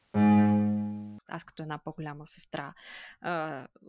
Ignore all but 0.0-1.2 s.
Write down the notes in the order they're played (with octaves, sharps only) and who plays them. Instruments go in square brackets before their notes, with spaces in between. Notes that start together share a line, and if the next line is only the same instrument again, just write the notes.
[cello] G#2